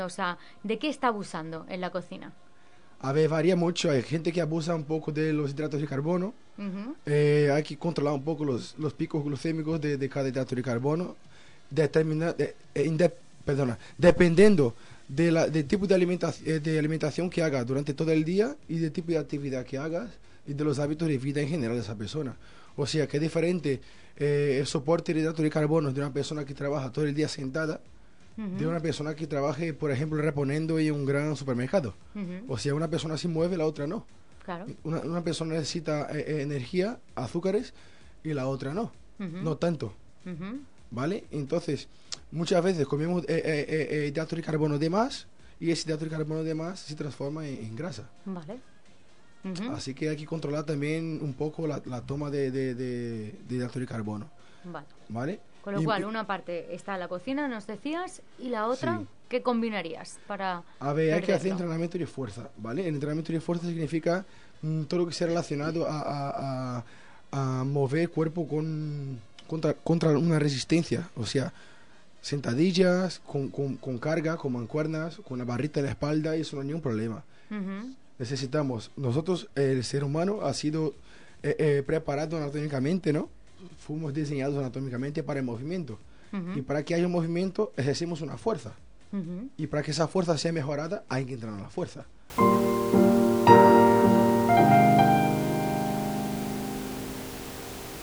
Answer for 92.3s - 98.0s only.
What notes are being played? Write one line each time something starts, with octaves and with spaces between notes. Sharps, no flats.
A#2 G3 A#3 C6
A#2 G3 A#3
A#2 G3 A#3 A#5
A#2 G3 A#3
F5
C3 D#3 G#3 G5
F5
G5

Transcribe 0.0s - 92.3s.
O sea, ¿de qué está abusando en la cocina? A ver, varía mucho. Hay gente que abusa un poco de los hidratos de carbono. Eh, hay que controlar un poco los, los picos glucémicos de, de, cada hidrato de carbono. Determinar, de, eh, perdona, dependiendo del tipo alimentación, eh, de alimentación que hagas durante todo el día y del tipo de actividad que hagas y de los hábitos de vida en general de esa persona. O sea, que es diferente eh, el soporte de hidratos de carbono de una persona que trabaja todo el día sentada de una persona que trabaje, por ejemplo, reponiendo en un gran supermercado. O sea, una persona se mueve, la otra no. Claro. Una, una persona necesita eh, energía, azúcares, y la otra no. No tanto. ¿Vale? Entonces, muchas veces comemos eh, eh, eh, hidrato de carbono de más y ese hidrato de carbono de más se transforma en, grasa. Vale. Así que hay que controlar también un poco la, toma de, de, de, hidrato de carbono. Vale. ¿Vale? Con lo cual, una parte está la cocina, nos decías, y la otra, ¿qué combinarías para...? A ver, hay que hacer entrenamiento de fuerza, ¿vale? El entrenamiento de fuerza significa mm, todo lo que sea relacionado a, a, a, a mover cuerpo con contra, contra una resistencia, o sea, sentadillas con, con, con carga, con mancuernas, con una barrita en la espalda, y eso no hay ningún problema. Ujú. Necesitamos, nosotros, el ser humano ha sido eh, eh, preparado anatómicamente, ¿no? Fuimos diseñados anatómicamente para el movimiento. Ujú. Y para que haya un movimiento, ejercemos una fuerza. Ujú. Y para que esa fuerza sea mejorada, hay que entrenar la fuerza.